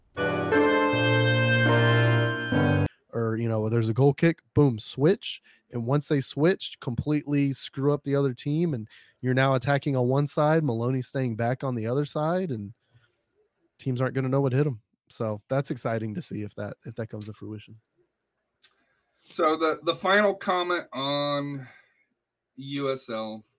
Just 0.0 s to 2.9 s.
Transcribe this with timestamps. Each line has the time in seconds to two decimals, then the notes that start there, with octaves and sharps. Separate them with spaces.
0.17 E2 G2 B2 F#4 B4 D5
0.52 G#3 D4 A4 C5
0.93 A#2 G6
1.66 G3 D4 E4 F4 A#4
2.52 G2 D3 D#3 B3 C#4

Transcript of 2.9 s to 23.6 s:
or you know there's a goal kick, boom, switch, and once they switched, completely screw up the other team, and you're now attacking on one side, Maloney staying back on the other side, and teams aren't going to know what hit them. So that's exciting to see if that if that comes to fruition. So the the final comment on USL